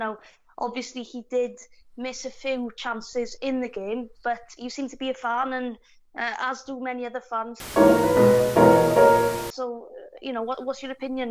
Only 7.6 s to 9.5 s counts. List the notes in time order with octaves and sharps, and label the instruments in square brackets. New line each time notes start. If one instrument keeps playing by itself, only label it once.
[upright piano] G#2 E3 A#3 A#4 C#5
A#4
B4
B2 G#3 B3 B4 D#5
E2 B2 G#3 A#4 C#5
D#5
A#2 A#3 A#4 C#5